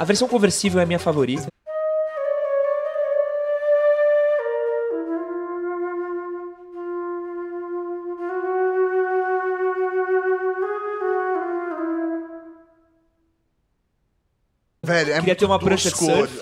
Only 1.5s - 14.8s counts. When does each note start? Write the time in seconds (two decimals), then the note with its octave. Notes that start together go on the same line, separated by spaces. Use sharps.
1.66 D#5
2.05 D#5
2.17 C#5
2.24 D5
2.44 C#5
2.64 D5
2.84 D#5
2.94 D5
3.04 C#5
3.12 D5
4.39 A#4
4.65 A#4
4.91 E4
5.05 E4
5.16 F4
6.73 F4
8.17 F4
8.29 F#4
10.62 G#4
11.01 F#4
11.35 E4
11.39 F4
11.71 D#4
11.78 E4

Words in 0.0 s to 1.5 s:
A versão conversível é a minha favorita.